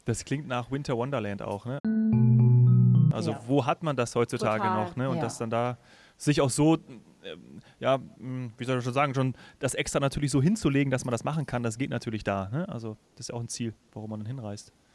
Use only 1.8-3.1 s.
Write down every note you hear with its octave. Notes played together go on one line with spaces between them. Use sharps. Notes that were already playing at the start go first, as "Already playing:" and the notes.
A3
B2
B2
F#3
D#3